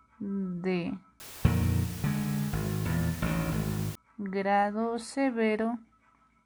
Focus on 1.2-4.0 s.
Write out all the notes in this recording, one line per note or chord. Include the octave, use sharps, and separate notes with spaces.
F2 A#2 D3 D#3
D3 G#3
G#1
E2 A#2
A1 D2 D#3
G#1